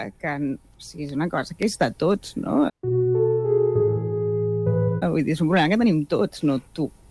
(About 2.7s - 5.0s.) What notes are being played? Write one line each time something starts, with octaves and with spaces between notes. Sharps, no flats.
B2 F#4
A4
G#4
A2 E3 G#4
A2 E3 B4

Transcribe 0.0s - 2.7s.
que o sigui, és una cosa que és de tots, no?